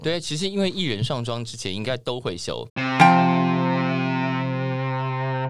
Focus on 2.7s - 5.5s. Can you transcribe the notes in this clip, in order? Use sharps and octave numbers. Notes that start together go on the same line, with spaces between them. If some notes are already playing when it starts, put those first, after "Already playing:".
C3
F3 G5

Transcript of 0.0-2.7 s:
对，其实因为艺人上妆之前应该都会修。